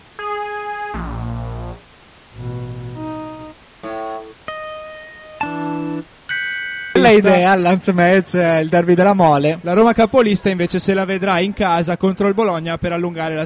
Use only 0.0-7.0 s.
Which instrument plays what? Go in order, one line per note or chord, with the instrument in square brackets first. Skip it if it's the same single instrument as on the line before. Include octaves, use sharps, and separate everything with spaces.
[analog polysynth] G#4
A#1
[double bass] A1 B2
D#4
[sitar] A2
[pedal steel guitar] D#5
E3 D4 A5
[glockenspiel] F#6 G6 [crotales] B6 C#7 F#7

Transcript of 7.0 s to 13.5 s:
bella idea, il Lance Match, eh, il derby della Mole. La Roma capolista invece se la vedrà in casa contro il Bologna per allungare la